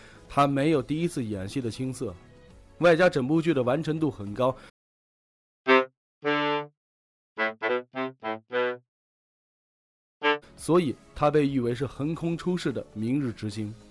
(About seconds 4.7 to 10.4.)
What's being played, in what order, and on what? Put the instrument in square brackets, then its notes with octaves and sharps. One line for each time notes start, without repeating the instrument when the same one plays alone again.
[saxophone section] C3
D3
A2
A2
B2
C3
A2
B2
D3